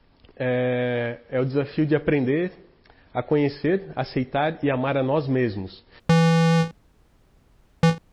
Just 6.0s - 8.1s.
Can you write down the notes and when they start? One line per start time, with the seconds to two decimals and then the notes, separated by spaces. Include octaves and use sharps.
6.09 E3
7.83 E3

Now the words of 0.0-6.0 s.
é, é o desafio de aprender a conhecer, aceitar e amar a nós mesmos,